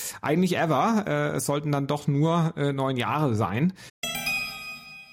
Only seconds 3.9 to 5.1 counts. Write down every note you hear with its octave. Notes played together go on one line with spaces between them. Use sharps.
E5
G5
D#6